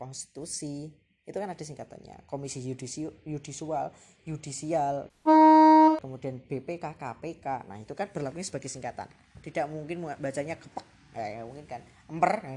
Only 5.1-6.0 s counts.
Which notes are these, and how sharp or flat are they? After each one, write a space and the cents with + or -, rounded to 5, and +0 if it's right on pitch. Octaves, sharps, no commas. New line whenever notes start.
D#4 +10